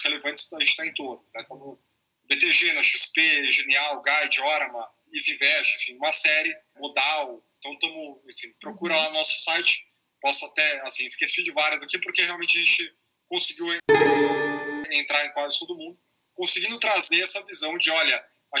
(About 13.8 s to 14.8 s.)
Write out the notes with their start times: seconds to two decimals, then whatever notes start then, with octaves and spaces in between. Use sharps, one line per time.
13.89 A4
13.94 G#4
14.00 A#4
14.06 D4